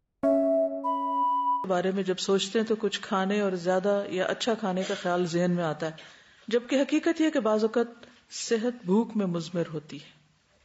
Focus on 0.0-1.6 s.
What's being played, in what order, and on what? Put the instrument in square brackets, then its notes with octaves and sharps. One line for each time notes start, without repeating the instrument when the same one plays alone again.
[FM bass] C#4 [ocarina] E5
[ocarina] B5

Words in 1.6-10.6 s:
بارے میں جب سوچتے ہیں تو کچھ کھانے اور زیادہ یا اچھا کھانے کا خیال ذہن میں آتا ہے، جبکہ حقیقت یہ کہ بعض اوقات صحت بھوک میں مزمر ہوتی ہے۔